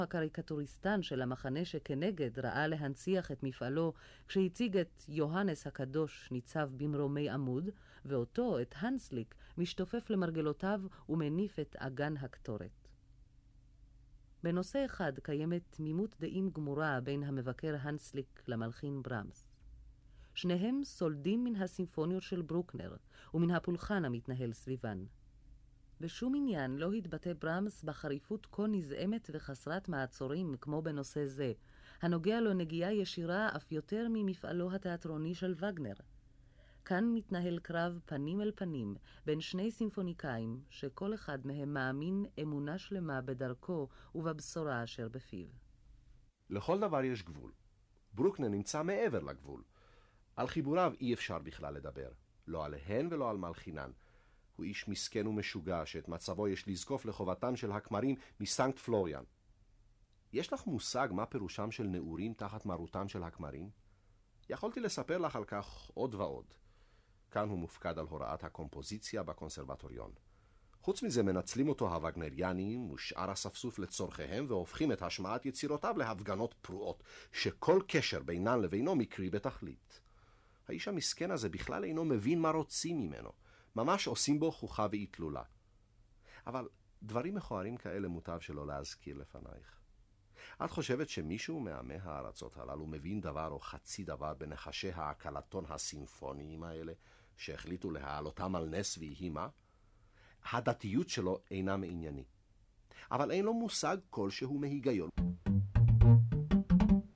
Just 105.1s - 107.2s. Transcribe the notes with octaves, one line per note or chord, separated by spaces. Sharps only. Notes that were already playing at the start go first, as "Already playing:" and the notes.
F2
G2
A#2
A2
A#2
D3
G3
F3
A3
G3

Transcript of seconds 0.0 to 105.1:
הקריקטוריסטן של המחנה שכנגד ראה להנציח את מפעלו כשהציג את יוהנס הקדוש ניצב במרומי עמוד, ואותו, את הנסליק, משתופף למרגלותיו ומניף את אגן הקטורת. בנושא אחד קיימת תמימות דעים גמורה בין המבקר הנסליק למלחין ברמס. שניהם סולדים מן הסימפוניות של ברוקנר ומן הפולחן המתנהל סביבן. בשום עניין לא התבטא ברמס בחריפות כה נזעמת וחסרת מעצורים כמו בנושא זה, הנוגע לו נגיעה ישירה אף יותר ממפעלו התיאטרוני של וגנר. כאן מתנהל קרב פנים אל פנים בין שני סימפוניקאים, שכל אחד מהם מאמין אמונה שלמה בדרכו ובבשורה אשר בפיו. לכל דבר יש גבול. ברוקנר נמצא מעבר לגבול. על חיבוריו אי אפשר בכלל לדבר, לא עליהן ולא על מלחינן. הוא איש מסכן ומשוגע, שאת מצבו יש לזקוף לחובתם של הכמרים מסנקט פלוריאן. יש לך מושג מה פירושם של נעורים תחת מרותם של הכמרים? יכולתי לספר לך על כך עוד ועוד. כאן הוא מופקד על הוראת הקומפוזיציה בקונסרבטוריון. חוץ מזה מנצלים אותו הווגנריאנים ושאר אספסוף לצורכיהם והופכים את השמעת יצירותיו להפגנות פרועות, שכל קשר בינן לבינו מקרי בתכלית. האיש המסכן הזה בכלל אינו מבין מה רוצים ממנו. ממש עושים בו חוכה ואיתלולה. אבל דברים מכוערים כאלה מוטב שלא להזכיר לפנייך. את חושבת שמישהו מעמי הארצות הללו מבין דבר או חצי דבר בנחשי ההקלטון הסימפוניים האלה, שהחליטו להעלותם על נס ויהי מה? הדתיות שלו אינה מענייני. אבל אין לו מושג כלשהו מהיגיון